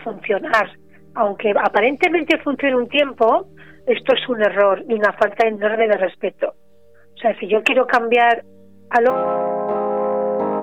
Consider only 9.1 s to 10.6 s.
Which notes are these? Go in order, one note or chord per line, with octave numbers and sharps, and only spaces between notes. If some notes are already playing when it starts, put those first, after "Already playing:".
Already playing: F3 G#3 C4 E4
F3 G#3 C4 E4
D#3 G#3 C4 E4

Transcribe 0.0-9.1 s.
funcionar. Aunque aparentemente funcione un tiempo, esto es un error y una falta enorme de respeto. O sea, si yo quiero cambiar al